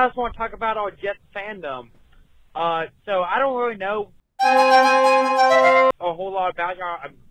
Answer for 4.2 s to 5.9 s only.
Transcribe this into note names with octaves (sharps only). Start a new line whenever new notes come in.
G5
C4 G#5
G#5
G5
C4 G#5
G#5
C4 G#5
G5
E5
F5